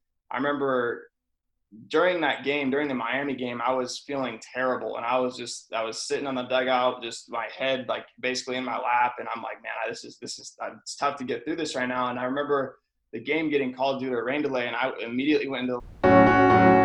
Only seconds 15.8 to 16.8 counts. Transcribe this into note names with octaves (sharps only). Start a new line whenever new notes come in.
A2 F#3 C#4 F#4
C#4 F#4
A2 F#3 C#4 F#4